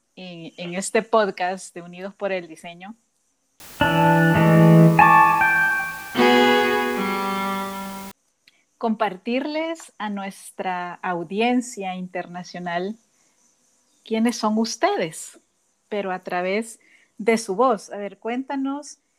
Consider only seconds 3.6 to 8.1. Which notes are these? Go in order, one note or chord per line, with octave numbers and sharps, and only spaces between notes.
E3 D4
E3 G#3 A3
G#5 A5 C#6 D6
G5
B3 F#4 G#4
G3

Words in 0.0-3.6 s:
en, este podcast de Unidos por el Diseño,